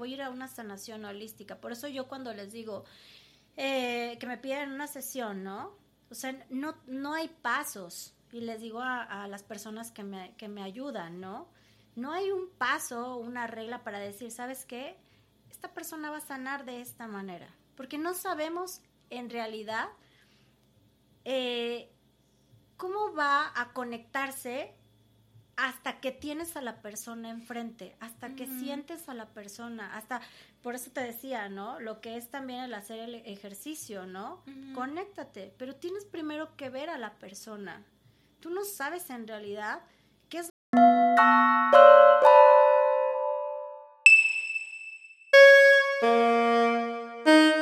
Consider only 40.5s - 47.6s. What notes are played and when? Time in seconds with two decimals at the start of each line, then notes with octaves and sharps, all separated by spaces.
40.73 B3 F5
41.17 A5 C#6 E6 F#6 A#6
41.73 C#5 D5 F5 C6 E6 F#6
42.22 C5 D5 A5 B5
44.06 E7
45.33 C#5
46.03 A#3
47.26 D#4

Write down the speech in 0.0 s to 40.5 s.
Voy a ir a una sanación holística. Por eso yo cuando les digo eh, que me piden una sesión, ¿no? O sea, no, no hay pasos. Y les digo a, a las personas que me, que me ayudan, ¿no? No hay un paso, una regla para decir, ¿sabes qué? Esta persona va a sanar de esta manera. Porque no sabemos en realidad eh, cómo va a conectarse hasta que tienes a la persona enfrente, hasta que sientes a la persona, hasta, por eso te decía, ¿no? Lo que es también el hacer el ejercicio, ¿no? Conéctate, pero tienes primero que ver a la persona. Tú no sabes en realidad qué es